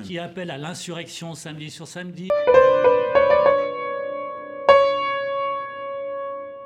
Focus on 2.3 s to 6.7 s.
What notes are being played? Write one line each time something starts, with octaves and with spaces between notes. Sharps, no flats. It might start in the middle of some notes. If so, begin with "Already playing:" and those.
Already playing: D5
B4
C5
B4
C#5
D5
C#5
C#5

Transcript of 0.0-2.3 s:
qui appellent à l'insurrection samedi sur samedi.